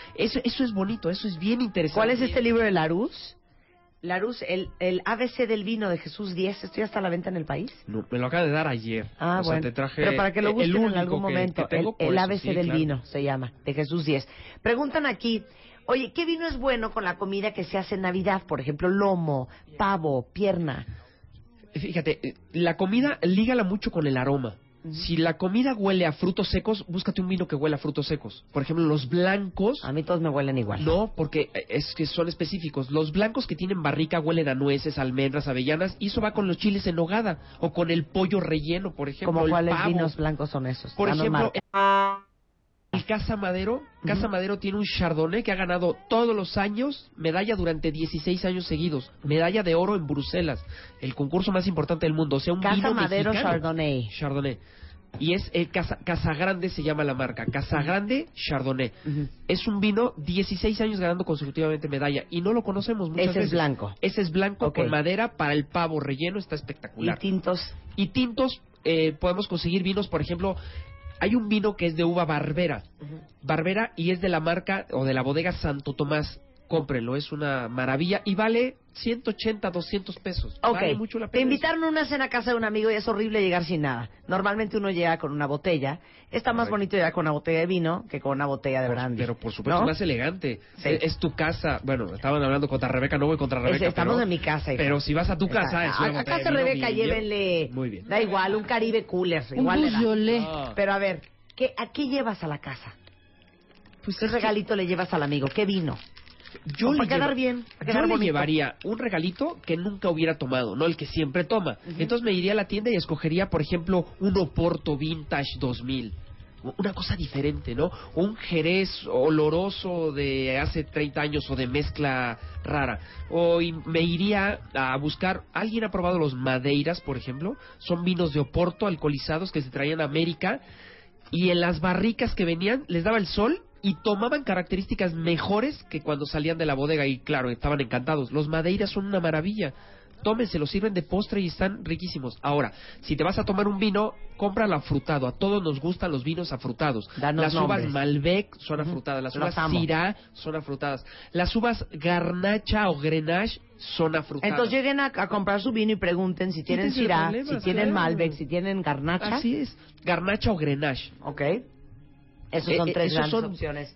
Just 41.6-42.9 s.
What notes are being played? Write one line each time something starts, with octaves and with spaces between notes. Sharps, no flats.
G3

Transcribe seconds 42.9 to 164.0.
el Casa Madero. Casa Madero tiene un Chardonnay que ha ganado todos los años medalla durante 16 años seguidos. Medalla de oro en Bruselas, el concurso más importante del mundo. O sea, un Casa vino Madero mexicano. Chardonnay. Chardonnay. Y es el Casa, Casagrande se llama la marca. Casagrande Chardonnay. Es un vino 16 años ganando consecutivamente medalla y no lo conocemos muchas Ese es blanco. Ese es blanco con madera para el pavo relleno, está Y espectacular. tintos. Y tintos, eh, podemos conseguir vinos, por ejemplo, hay un vino que es de uva Barbera. Barbera y es de la marca o de la bodega Santo Tomás. Cómprenlo, es una maravilla y vale 180, 200 pesos. Ok, Vale mucho la te pena invitaron a una cena a casa de un amigo y es horrible llegar sin nada. Normalmente uno llega con una botella. Está más bonito llegar con una botella de vino que con una botella de brandy. Pero por supuesto, ¿no? más elegante. Sí. Es, es tu casa. Bueno, estaban hablando contra Rebeca, no voy contra Rebeca. Es- estamos pero, en mi casa, hijo. Pero si vas a tu casa, es una a, casa de vino Rebeca bien, llévenle, Muy bien. da igual, un Caribe cooler. Un igual le da. Beaujolais. Ah. Pero a ver, ¿qué, ¿a qué llevas a la casa? Pues ¿Qué regalito le llevas al amigo? ¿Qué vino? Yo para quedar lleva- bien, para yo quedar le llevaría un regalito que nunca hubiera tomado, no el que siempre toma. Entonces me iría a la tienda y escogería, por ejemplo, un Oporto Vintage 2000. Una cosa diferente, ¿no? O un Jerez oloroso de hace 30 años o de mezcla rara. O y me iría a buscar. ¿Alguien ha probado los Madeiras, por ejemplo? Son vinos de Oporto alcoholizados que se traían a América y en las barricas que venían les daba el sol y tomaban características mejores que cuando salían de la bodega y claro, estaban encantados. Los madeiras son una maravilla. Tómense, los sirven de postre y están riquísimos. Ahora, si te vas a tomar un vino, cómpralo afrutado. A todos nos gustan los vinos afrutados. Danos las nombres. uvas Malbec son afrutadas, las uvas. Syrah son afrutadas, las uvas Garnacha o Grenache son afrutadas. Entonces lleguen a, a comprar su vino y pregunten si tienen Syrah, si tienen claro. Malbec, si tienen Garnacha. Así es, Garnacha o Grenache. Ok. Esos son Eh, eh, tres esos grandes son opciones.